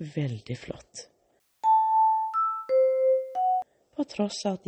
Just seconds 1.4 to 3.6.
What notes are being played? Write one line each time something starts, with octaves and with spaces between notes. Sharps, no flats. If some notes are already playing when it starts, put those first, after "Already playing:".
A5
E6
C5
F#5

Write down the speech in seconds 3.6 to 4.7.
på tross av at